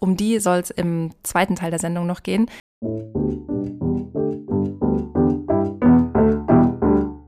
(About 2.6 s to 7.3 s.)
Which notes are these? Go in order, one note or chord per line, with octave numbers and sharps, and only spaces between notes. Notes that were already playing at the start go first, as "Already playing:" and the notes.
A2 A3 E4
D2 D3 B3 G4
B2 G3 B3 D4
E2 B2 G3
D3 A3 D4 G4
G2 D3 B3 G4
D2 D3 G3 B3
E2 D3 B3 D4 G4
G2 G3 E4 G4
E2 B2 B3
D2 D3 A3
E2 B2 G3 E4 G4
D2 D3 G3